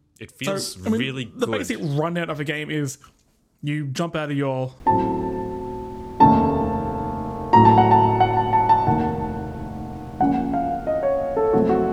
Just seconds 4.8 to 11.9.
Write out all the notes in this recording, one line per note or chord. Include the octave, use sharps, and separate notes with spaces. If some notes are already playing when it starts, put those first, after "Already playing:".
A1 A2 F#3 C4 A5
F1 D#2 D#3 A3 C#4 A5
A1 A2 F#3 A#5
A5
F#5
A5
F#5
A5
A5
A5
F1 D#2 D#3 F#5
C#2 C#3 F3 A#3 C#4 F#5
F5
D#5
C#5
A4
F2 C3 F#3 A3 C4 F#4
F#4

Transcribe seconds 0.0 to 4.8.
it So, feels I mean, really the good. The basic rundown of a game is you jump out of your.